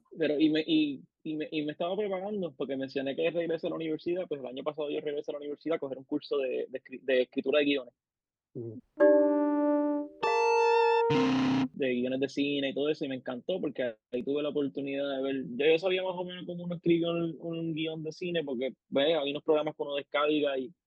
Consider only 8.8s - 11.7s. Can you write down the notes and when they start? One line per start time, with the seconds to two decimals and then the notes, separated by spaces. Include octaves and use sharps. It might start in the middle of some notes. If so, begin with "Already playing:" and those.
9.00 D4 D#4 G4 D5
10.23 G#4 A#4 F5 A5
11.10 D3 C4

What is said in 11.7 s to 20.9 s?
de guiones de cine y todo eso, y me encantó porque ahí tuve la oportunidad de ver, yo ya sabía más o menos cómo uno escribe un, un guion de cine, porque ve, hay unos programas que uno descarga y